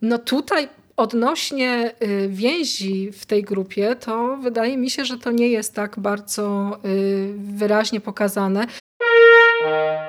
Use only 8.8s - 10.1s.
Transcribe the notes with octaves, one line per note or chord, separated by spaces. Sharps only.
A#4
D#3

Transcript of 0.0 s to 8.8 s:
no tutaj Odnośnie y, więzi w tej grupie, to wydaje mi się, że to nie jest tak bardzo y, wyraźnie pokazane.